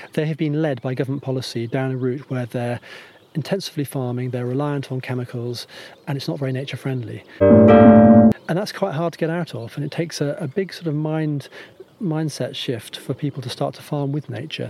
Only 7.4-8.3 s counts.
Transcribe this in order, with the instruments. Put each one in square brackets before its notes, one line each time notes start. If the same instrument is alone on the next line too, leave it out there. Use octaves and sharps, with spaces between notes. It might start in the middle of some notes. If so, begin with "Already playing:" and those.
Already playing: [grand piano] G2 [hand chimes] G4 A#4 D5
[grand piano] A2
[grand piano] A#2 [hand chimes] D4 A4 D5 F5
[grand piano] A3
A#2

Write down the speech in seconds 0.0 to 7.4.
They have been led by government policy down a route where they're intensively farming, they're reliant on chemicals, and it's not very nature friendly.